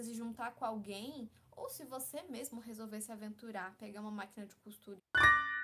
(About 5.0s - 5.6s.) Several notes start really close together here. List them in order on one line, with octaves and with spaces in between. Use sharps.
F#6 A6 D6 A#6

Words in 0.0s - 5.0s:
se juntar com alguém, ou se você mesmo resolver se aventurar, pegar uma máquina de costura